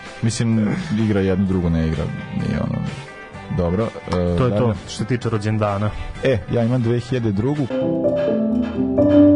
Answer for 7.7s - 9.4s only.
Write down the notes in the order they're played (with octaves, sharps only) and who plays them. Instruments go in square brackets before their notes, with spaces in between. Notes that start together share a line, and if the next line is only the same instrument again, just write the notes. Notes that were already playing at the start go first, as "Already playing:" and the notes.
Already playing: [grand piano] C3 C5
E3 G3
C3 D5
A3
E2
C3 G3
G2 D5
D4